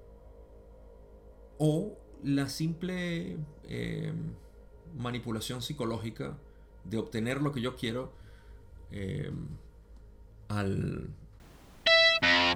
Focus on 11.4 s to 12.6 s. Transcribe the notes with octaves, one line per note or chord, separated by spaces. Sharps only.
E5
F2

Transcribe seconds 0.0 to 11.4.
O la simple em, manipulación psicológica de obtener lo que yo quiero al